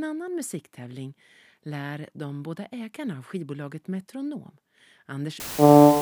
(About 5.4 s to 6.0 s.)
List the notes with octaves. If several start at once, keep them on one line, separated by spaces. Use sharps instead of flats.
D3